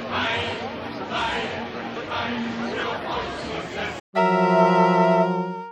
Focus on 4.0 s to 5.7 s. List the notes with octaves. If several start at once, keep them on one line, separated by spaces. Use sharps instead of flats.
F3 F#3 A#4 E5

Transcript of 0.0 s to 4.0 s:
Wein, Wein, Wein, für uns muss es